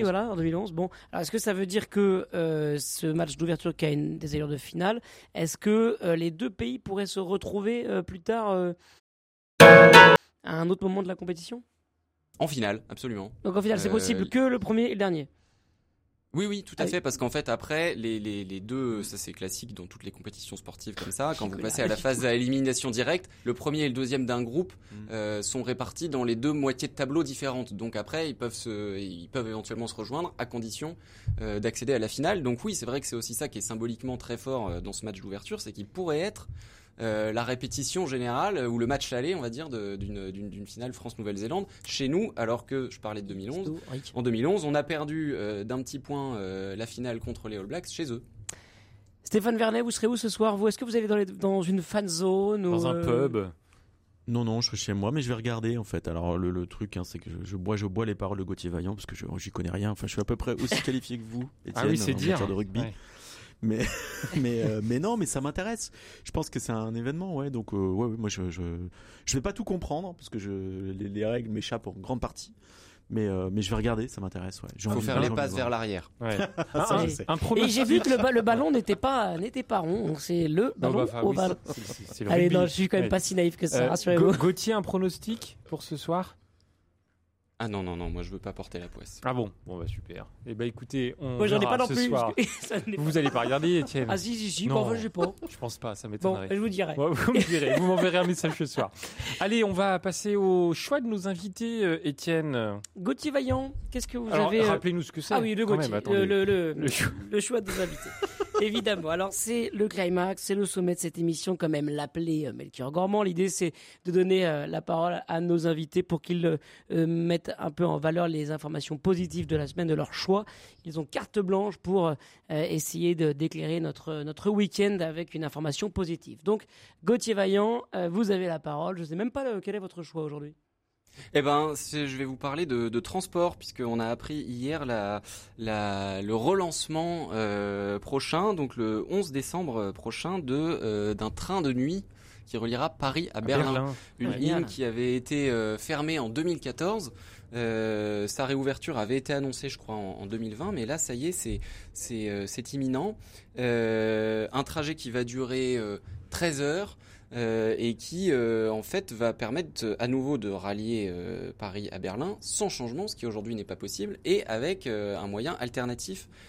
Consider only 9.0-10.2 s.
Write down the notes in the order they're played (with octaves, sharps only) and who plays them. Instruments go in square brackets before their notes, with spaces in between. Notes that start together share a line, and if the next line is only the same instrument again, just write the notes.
[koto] A#2 E3 F3 [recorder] C#5
[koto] A4 B4 C#5 [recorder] A#5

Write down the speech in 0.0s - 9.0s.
voilà, en 2011. Bon, alors est-ce que ça veut dire que euh, ce match d'ouverture qui a une des allures de finale, est-ce que euh, les deux pays pourraient se retrouver euh, plus tard euh,